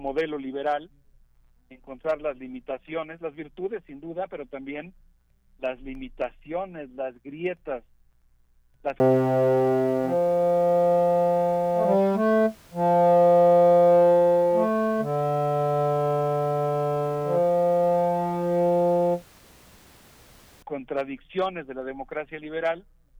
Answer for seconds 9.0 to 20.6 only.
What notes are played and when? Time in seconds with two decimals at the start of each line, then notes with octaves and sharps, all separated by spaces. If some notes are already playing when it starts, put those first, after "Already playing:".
Already playing: C3
10.03 F3
11.76 A3
11.84 G3
12.14 A3
12.73 F3
14.54 A3
14.99 D3
17.25 F3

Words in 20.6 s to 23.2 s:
contradicciones de la democracia liberal.